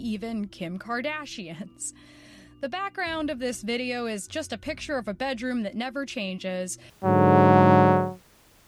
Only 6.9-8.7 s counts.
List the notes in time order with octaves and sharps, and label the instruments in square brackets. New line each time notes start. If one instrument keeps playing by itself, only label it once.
[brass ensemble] G#2 D3 [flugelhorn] F#3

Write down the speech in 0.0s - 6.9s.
even Kim Kardashians. The background of this video is just a picture of a bedroom that never changes,